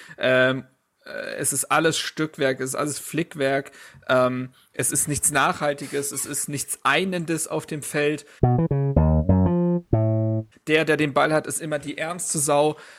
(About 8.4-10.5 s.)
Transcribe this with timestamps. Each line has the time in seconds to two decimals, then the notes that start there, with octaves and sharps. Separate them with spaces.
8.43 B2
8.58 E3
8.71 C#3
8.96 D#2
9.29 F#2
9.46 F3
9.93 A2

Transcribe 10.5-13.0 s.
Der, der den Ball hat, ist immer die ärmste Sau.